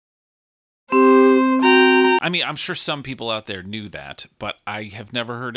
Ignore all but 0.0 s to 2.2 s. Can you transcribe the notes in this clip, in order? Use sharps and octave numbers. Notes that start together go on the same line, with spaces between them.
C4 G4 C5
F#4 G5 A#5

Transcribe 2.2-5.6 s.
I mean, I'm sure some people out there knew that, but I have never heard